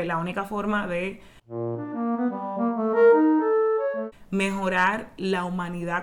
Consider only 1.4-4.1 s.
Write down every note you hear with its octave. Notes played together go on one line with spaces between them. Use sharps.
A#2
D4
A#3
B3
G3
A#3
A3
A#4
D#4
A4
C#5
A3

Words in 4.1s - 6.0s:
mejorar la humanidad